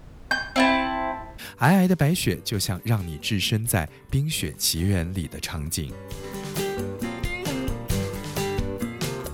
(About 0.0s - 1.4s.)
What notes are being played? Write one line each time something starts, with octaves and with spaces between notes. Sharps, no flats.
G6
C4 E4 A5